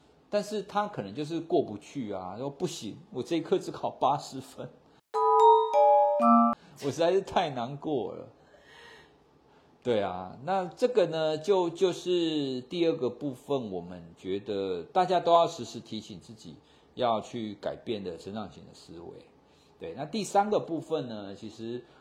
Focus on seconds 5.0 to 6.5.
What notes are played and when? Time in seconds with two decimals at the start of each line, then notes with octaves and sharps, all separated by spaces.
5.14 A4 G#5 B5 D#6
5.40 A#5
5.74 D5 G#5
6.20 A#3 F5 D6 E6